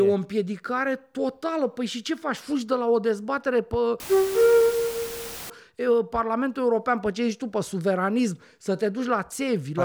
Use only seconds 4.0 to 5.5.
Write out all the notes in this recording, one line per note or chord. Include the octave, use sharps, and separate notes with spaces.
G4
A#4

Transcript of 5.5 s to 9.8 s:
e, Parlamentul European, pe ce ești tu, pe suveranism, să te duci la țevi, păi,